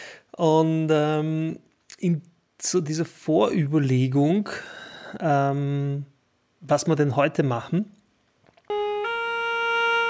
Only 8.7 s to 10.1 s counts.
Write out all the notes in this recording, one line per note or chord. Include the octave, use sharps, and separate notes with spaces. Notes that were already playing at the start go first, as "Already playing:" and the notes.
Already playing: G#4
A#4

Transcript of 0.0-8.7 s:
Und ähm, in so dieser Vorüberlegung ähm, was wir denn heute machen,